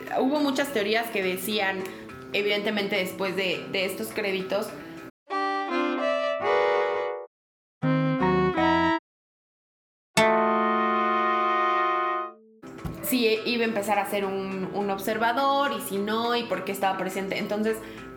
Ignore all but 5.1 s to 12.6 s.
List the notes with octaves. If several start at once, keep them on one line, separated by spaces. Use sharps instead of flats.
D4 G4
C4 D4 F4
D5 E5
F#4 G#4 A#4 B4 D5
D#3 C4
D#2 F#3 F#4 A#5
F2 E4 D#5 F#5 A#5
A3 F4 F#4 D#5